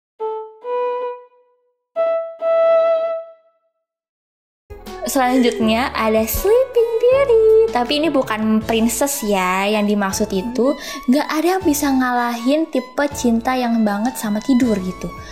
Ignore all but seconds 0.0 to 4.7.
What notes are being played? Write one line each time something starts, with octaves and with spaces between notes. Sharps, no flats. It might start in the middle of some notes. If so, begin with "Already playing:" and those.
A4
B4
E5
E5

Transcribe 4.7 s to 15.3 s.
Selanjutnya ada Sleeping Beauty. Tapi ini bukan princess ya. Yang dimaksud itu nggak ada yang bisa ngalahin tipe cinta yang banget sama tidur gitu.